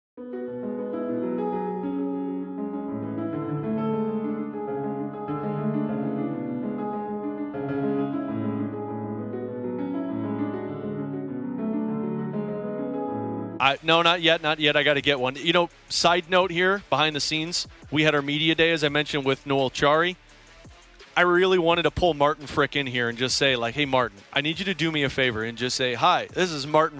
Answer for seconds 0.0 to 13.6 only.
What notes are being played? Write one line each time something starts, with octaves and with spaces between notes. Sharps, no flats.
B3
F#4
B2
G#3
B3
E4
B2
F#3
G#4
F#3
F#3
C#4
G#4
F#3
F#3
C#4
G#3
C#4
A2
E3
E4
D3
D3
A3
A4
G#3
G#3
D4
D4
G#4
C#3
G#3
D4
G#4
D3
G#3
A3
D4
C#3
E3
D4
B2
B2
G#3
G#4
G#3
G#3
D4
D4
C#3
C#3
G#3
C#4
E4
A2
G#3
D4
G#4
A2
G#3
B3
F#4
B2
F#3
C#4
E4
A2
G#3
D4
F#4
D3
G#3
C#4
F#4
B2
F#3
A3
D4
D3
F#3
F#4
G#3
G#3
B3
C#4
G#4
A2
F#3
E4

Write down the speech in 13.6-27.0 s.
I, no, not yet, not yet. I got to get one. You know, side note here, behind the scenes, we had our media day, as I mentioned, with Noel Acciari. I really wanted to pull Martin Frick in here and just say, like, hey, Martin, I need you to do me a favor and just say, hi, this is Martin